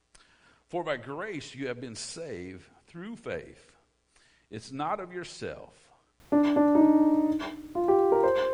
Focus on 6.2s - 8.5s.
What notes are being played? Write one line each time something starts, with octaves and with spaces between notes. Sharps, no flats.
D4
D4
D#4
D4
F4
G4
A#4
C5